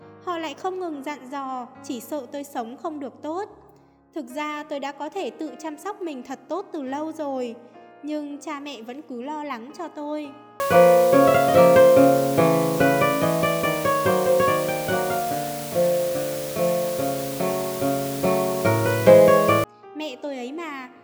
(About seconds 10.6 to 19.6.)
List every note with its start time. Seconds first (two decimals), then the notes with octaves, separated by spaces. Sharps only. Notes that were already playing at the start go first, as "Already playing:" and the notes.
Already playing: C#5
10.70 F3 A#3 B4
11.13 C#3 C#5
11.27 E5
11.34 F5
11.48 D#5
11.54 F3 A#3 E5
11.76 C5
11.96 C#3
12.38 E3 A3
12.80 C#3 B4
13.01 D5
13.22 E3 A3 D#5
13.43 D5
13.63 D#3 D5
13.85 C#5
14.05 F#3 A#3 C5
14.26 C5
14.40 C#5
14.48 D#3 D5
14.68 G5
14.88 F#3 A#3 F#5
15.10 F5
15.31 D3
15.72 F3 A3
16.15 D3
16.56 F3 A3
16.98 C#3
17.39 F#3 A3
17.81 C#3
18.23 F#3 A3
18.65 A2 A#4
18.85 B4
19.06 E3 G#3 C5
19.28 C#5
19.48 A2 D5